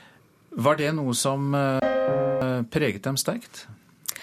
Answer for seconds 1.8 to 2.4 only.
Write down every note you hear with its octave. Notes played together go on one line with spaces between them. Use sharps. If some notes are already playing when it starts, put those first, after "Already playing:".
C4 C5 D#5
C#3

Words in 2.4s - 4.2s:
preget dem sterkt?